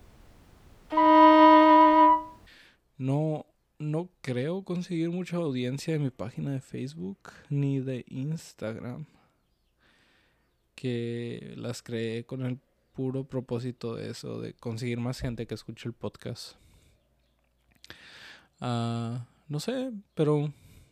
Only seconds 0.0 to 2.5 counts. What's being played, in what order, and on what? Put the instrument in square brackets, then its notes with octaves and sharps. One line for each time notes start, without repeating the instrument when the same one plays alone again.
[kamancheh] D#4 [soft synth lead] B5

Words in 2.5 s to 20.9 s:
No, no creo conseguir mucha audiencia de mi página de Facebook ni de Instagram que las creé con el puro propósito de eso, de conseguir más gente que escuche el podcast. Ah, no sé, pero